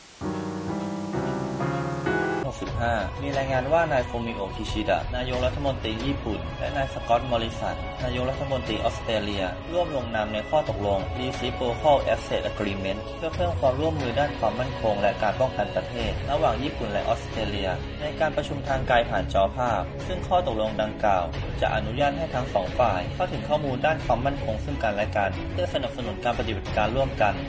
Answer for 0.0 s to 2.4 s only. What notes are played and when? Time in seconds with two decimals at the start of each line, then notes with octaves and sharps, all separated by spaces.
0.21 G2 D#3 F#3 G4
0.67 G#2 E3 G3
1.13 C#2 C3 E3 G3 F#4
1.60 D#2 C#3 F3
2.06 G#2 E3 G#3 F#4
2.22 G4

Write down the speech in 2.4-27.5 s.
2565 มีรายงานว่านายฟูมิโอะ คิชิดะนายกรัฐมนตรีญี่ปุ่น และนายสกอตต์มอร์ริสันนายกรัฐมนตรีออสเตรเลีย ร่วมลงนามในข้อตกลง Reciprocal Access Agreement เพื่อเพิ่มความร่วมมือด้านความมั่นคง และการป้องกันประเทศ ระหว่างญี่ปุ่นและออสเตรเลีย ในการประชุมทางไกลผ่านจอภาพ ซึ่งข้อตกลงดังกล่าวจะอนุญาตให้ทั้งสองฝ่าย เข้าถึงข้อมูลด้านความมั่นคงซึ่งกันและกัน เพื่อสนับสนุนการปฏิบัติการร่วมกัน